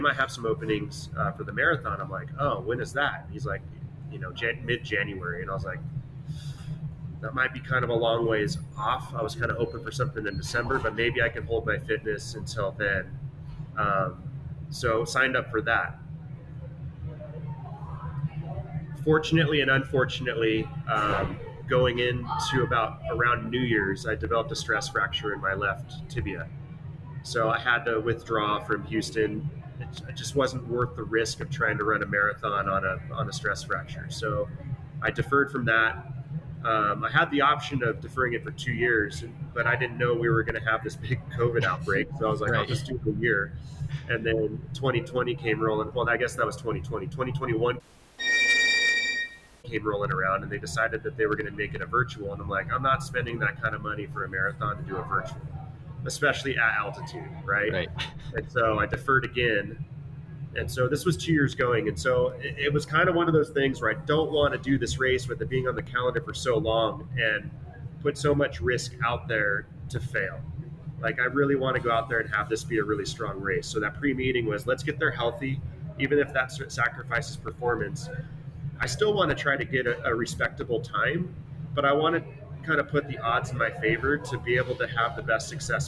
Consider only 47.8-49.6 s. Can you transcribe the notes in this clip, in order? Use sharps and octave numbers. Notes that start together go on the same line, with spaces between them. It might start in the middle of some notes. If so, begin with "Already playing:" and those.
A#6 D7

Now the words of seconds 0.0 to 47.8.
might have some openings uh, for the marathon. I'm like, oh, when is that? he's like, you know, Jan- mid January, and I was like, that might be kind of a long ways off. I was kind of hoping for something in December, but maybe I can hold my fitness until then. Um, so signed up for that. Fortunately and unfortunately, um, going into about around New Year's, I developed a stress fracture in my left tibia. So I had to withdraw from Houston it, it just wasn't worth the risk of trying to run a marathon on a on a stress fracture. So I deferred from that. Um, I had the option of deferring it for two years, but I didn't know we were going to have this big COVID outbreak. So I was like, right. I'll just do it a year. And then 2020 came rolling. Well, I guess that was 2020. 2021